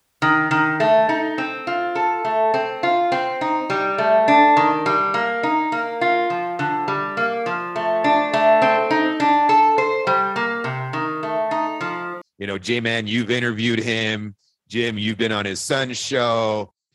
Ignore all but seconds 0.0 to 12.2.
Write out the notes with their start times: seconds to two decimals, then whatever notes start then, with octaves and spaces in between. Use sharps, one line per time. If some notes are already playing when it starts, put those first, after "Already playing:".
0.22 D#3
0.51 D#3
0.80 A3
1.09 D#4
1.38 C4
1.67 F4
1.95 A4
2.25 A3
2.54 C4
2.83 F4
3.12 C4
3.41 D#4
3.70 G3
3.98 A3
4.28 D4
4.57 D#3
4.86 G3
5.14 A#3
5.43 D#4
5.72 A#3
6.01 F4
6.30 F3
6.59 D3
6.88 G3
7.17 A#3
7.46 F3
7.76 A3
8.04 D4
8.33 A3
8.62 C4
8.90 D#4
9.20 D4
9.49 A4
9.78 C5
10.07 G3
10.36 A#3
10.64 C3
10.93 D#3
11.23 A3
11.51 D#4
11.81 F3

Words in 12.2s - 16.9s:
You know, J Man, you've interviewed him. Jim, you've been on his son's show.